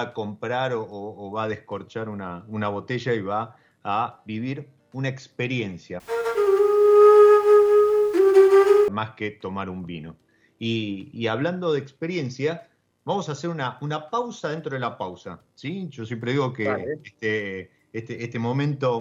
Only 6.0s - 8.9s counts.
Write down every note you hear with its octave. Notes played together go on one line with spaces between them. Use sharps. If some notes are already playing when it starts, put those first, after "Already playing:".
A#4
A#4
G#4
G4
G#4
F4
G4
G4
G4
G#4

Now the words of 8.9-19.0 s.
más que tomar un vino. Y, hablando de experiencia, vamos a hacer una, una, pausa dentro de la pausa. ¿sí? Yo siempre digo que este, este, este, momento